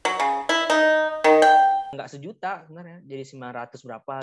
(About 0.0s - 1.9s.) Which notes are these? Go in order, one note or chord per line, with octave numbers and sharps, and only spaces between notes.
F#3
C#3
E4
D#4
D#3
G5